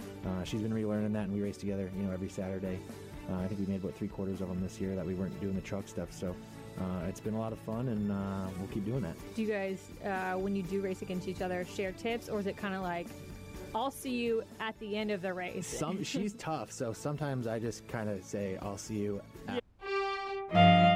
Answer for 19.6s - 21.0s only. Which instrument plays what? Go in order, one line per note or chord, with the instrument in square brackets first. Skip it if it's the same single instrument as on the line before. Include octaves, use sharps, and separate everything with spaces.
[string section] G4
[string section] G2 F3 [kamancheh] D#5 F5